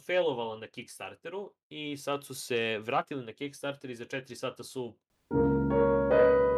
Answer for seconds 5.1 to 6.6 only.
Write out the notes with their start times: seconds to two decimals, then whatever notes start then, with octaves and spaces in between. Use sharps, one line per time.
5.31 C#2 C#3 E3 A#3 A#4
5.70 A#4 C#5
6.11 B4 D#5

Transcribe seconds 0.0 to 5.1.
failovala na Kickstarteru i sad su se vratili na Kickstarter i za 4 sata su